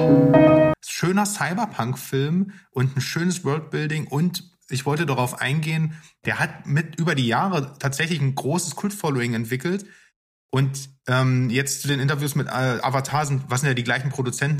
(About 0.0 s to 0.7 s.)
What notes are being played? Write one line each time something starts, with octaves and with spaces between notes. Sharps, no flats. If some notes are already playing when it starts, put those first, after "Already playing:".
Already playing: D#3 B3
C#3
D#4 D#5
D#5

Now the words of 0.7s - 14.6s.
Schöner Cyberpunk-Film und ein schönes Worldbuilding und ich wollte darauf eingehen, der hat mit über die Jahre tatsächlich ein großes Kult-Following entwickelt. Und ähm, jetzt zu den Interviews mit äh, Avatar, sind, was ja die gleichen Produzenten